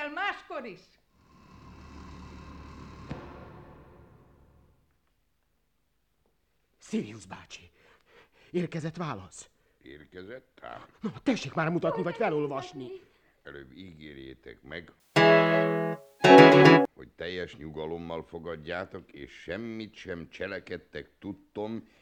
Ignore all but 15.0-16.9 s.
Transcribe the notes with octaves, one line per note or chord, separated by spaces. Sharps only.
E3 G#3 G#4 C#5 E5
F#3 A3 C#4 F#4 B4 E5 G#5
E3 G#3
D3 F#3
E3 G#3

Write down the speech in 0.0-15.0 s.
el máskor is. Sirius bácsi, érkezett válasz. Érkezett ám. Na, tessék már mutatni, vagy felolvasni. Előbb ígérjétek meg,